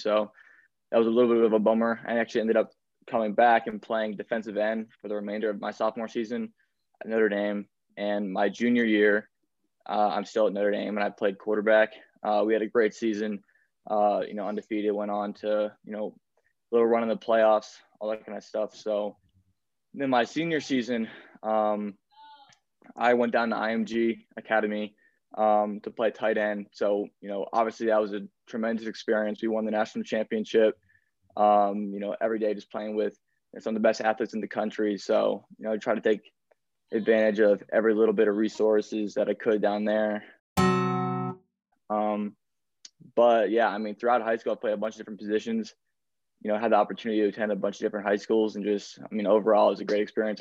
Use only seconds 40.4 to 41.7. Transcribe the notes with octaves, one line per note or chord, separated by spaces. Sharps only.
C3 F#3 F#5 A5